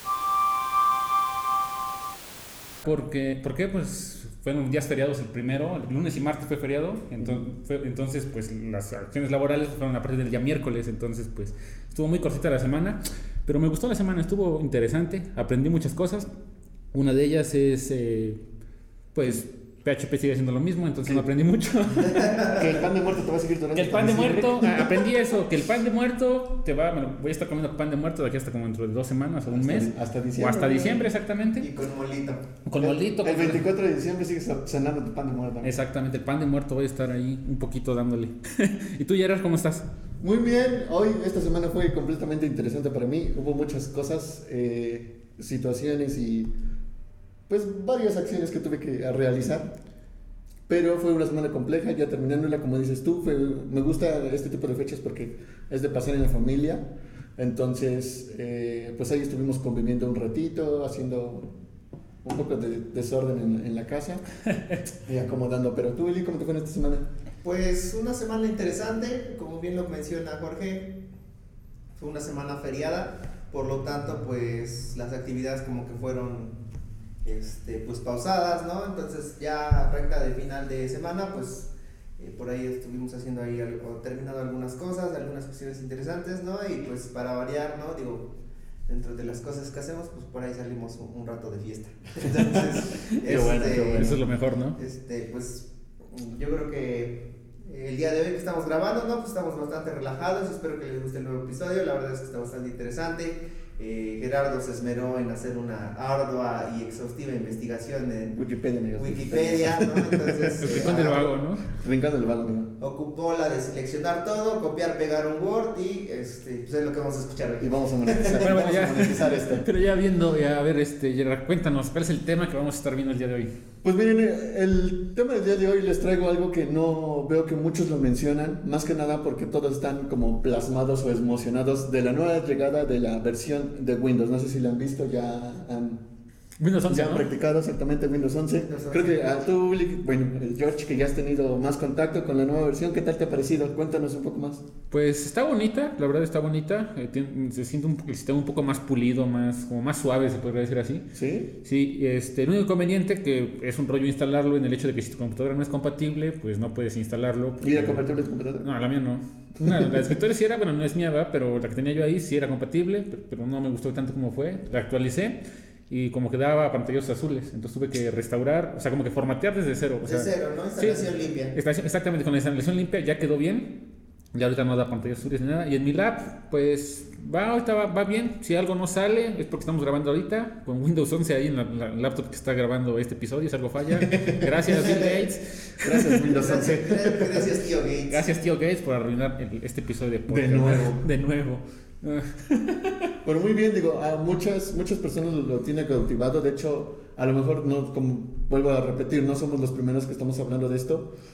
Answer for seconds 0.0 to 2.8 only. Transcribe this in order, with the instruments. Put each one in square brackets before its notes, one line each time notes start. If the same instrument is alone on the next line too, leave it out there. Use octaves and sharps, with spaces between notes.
[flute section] G5 C6 D6